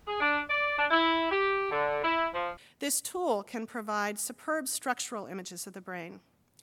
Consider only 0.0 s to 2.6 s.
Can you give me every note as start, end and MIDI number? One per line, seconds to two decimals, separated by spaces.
0.07 0.17 68
0.21 0.39 62
0.49 0.76 74
0.78 0.86 62
0.91 1.30 64
1.31 1.68 67
1.71 1.98 50
2.03 2.26 64
2.33 2.48 53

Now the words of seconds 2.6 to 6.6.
this tool can provide superb structural images of the brain.